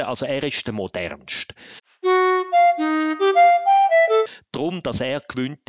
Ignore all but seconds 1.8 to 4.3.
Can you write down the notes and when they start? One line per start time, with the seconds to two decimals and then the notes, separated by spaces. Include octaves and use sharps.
2.03 F#4
2.52 F5
2.78 D#4
3.19 G4
3.35 F5
3.66 G5
3.90 E5
4.09 A4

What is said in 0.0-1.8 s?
Also er ist der modernste.